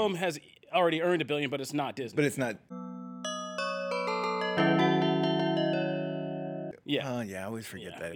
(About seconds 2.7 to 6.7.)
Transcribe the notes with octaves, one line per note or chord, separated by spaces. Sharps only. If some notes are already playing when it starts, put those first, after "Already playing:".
Already playing: F#3 B3 E6
D#5 D#6
C#5 C#6
B4 B5
A4 A5
A4 A5
D#5
D#3 F#3 C#4 E4 E5
F#4 F#5
E4 E5
E4 E5
E4 E5
D#5
C#5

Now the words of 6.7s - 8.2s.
Yeah. Uh, yeah, I always forget that.